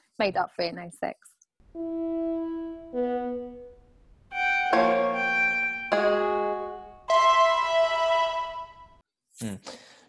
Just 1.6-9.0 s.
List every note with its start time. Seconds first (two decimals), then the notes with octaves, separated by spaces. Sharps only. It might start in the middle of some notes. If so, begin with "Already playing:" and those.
1.76 E4
2.94 B3
4.33 F#5 G5
4.73 F3 A#3 C#5
5.14 G5
5.92 G#3 F#4 G#4
7.10 E5 C6
7.49 B5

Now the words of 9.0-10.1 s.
Mm.